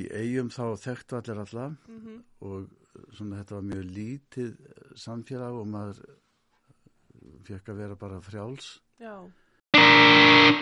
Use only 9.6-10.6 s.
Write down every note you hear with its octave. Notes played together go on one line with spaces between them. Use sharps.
D4 A#4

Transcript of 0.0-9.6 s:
eigum þá þekktu allir alla Mm og svona þetta var mjög lítið samfélag og maður fekk að vera bara frjáls. Já,